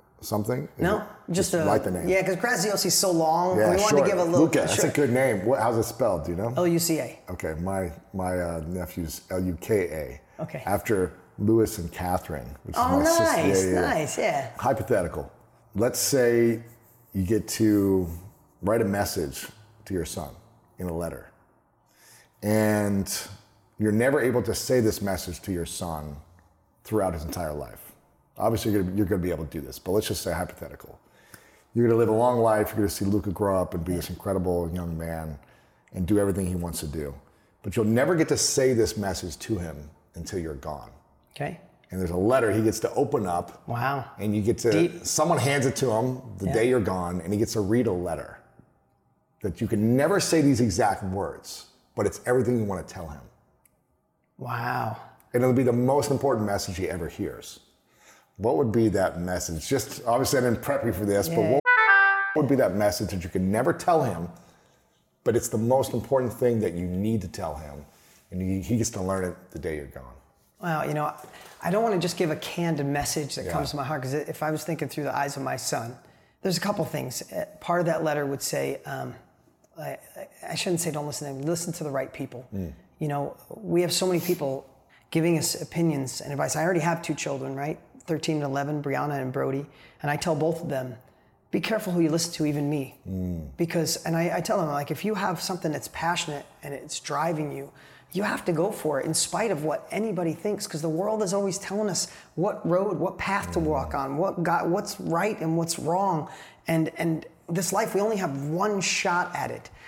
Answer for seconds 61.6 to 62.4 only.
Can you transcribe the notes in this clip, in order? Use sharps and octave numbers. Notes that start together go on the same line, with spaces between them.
B4
A4
G4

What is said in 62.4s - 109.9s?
would be that message that you can never tell him but it's the most important thing that you need to tell him and he, he gets to learn it the day you're gone Well, you know, I don't want to just give a canned message that Yeah. comes to my heart because if I was thinking through the eyes of my son, there's a couple things. Uh, Part of that letter would say, um, I, I shouldn't say don't listen to them, listen to the right people. You know, we have so many people giving us opinions and advice. I already have two children, right? 13 and 11, Brianna and Brody. And I tell both of them, be careful who you listen to, even me. Because, and I, I tell them, like, if you have something that's passionate and it's driving you, you have to go for it in spite of what anybody thinks because the world is always telling us what road what path to walk on what got what's right and what's wrong and and this life we only have one shot at it